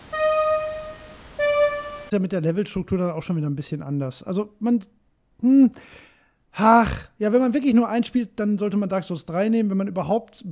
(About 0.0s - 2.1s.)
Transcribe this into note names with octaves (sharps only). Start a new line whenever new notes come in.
D#5
D5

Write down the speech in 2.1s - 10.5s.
ja mit der Levelstruktur dann auch schon wieder ein bisschen anders. Also man, hm, ach, ja, wenn man wirklich nur einspielt, dann sollte man Dark Souls 3 nehmen. Wenn man überhaupt